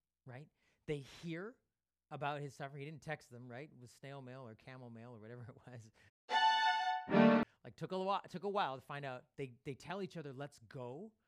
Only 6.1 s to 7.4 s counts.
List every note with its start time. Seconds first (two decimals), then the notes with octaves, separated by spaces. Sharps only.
6.31 F#5 A5
7.09 D#3 G3 A3 A#3 D4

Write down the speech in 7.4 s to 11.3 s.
Like took a while, took a while to find out. They they tell each other, "Let's go.